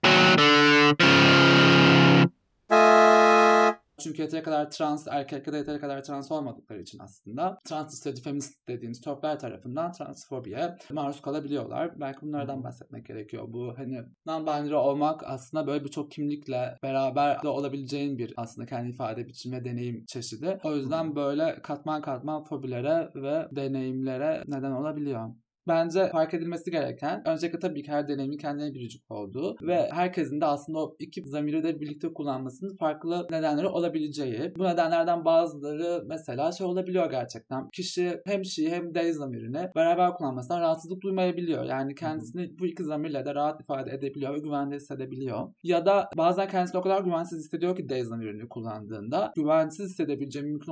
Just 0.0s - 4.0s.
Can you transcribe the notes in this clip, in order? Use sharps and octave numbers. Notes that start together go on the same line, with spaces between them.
D#2 F#3
D3
C#3 F3
A3 F4 D#5 E5 G#5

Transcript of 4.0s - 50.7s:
Çünkü yeteri kadar trans erkek ya da yeteri kadar trans olmadıkları için aslında trans istediği feminist dediğimiz törpler tarafından transfobiye maruz kalabiliyorlar. Belki bunlardan bahsetmek gerekiyor. Bu hani non-binary olmak aslında böyle birçok kimlikle beraber de olabileceğin bir aslında kendi ifade biçimi deneyim çeşidi. O yüzden böyle katman katman fobilere ve deneyimlere neden olabiliyor. Bence fark edilmesi gereken öncelikle tabii ki her deneyimin kendine biricik olduğu ve herkesin de aslında o iki zamiri de birlikte kullanmasının farklı nedenleri olabileceği. Bu nedenlerden bazıları mesela şey olabiliyor gerçekten. Kişi hem she hem they zamirini beraber kullanmasından rahatsızlık duymayabiliyor. Yani kendisini bu iki zamirle de rahat ifade edebiliyor ve güvende hissedebiliyor. Ya da bazen kendisini o kadar güvensiz hissediyor ki they zamirini kullandığında güvensiz hissedebileceği mümkün